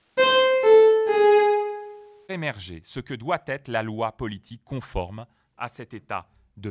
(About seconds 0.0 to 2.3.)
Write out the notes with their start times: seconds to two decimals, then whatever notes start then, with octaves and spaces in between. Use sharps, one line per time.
0.18 C5
0.64 A4
1.08 G#4